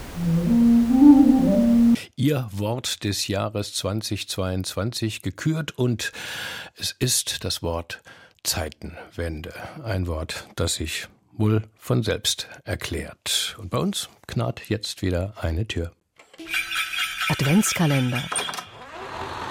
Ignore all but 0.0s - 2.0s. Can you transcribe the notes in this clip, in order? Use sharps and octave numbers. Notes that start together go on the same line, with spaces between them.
F3
E3
F3
A#3
A#3
C4
D4
C4
A#3
C4
F3
G3
A#3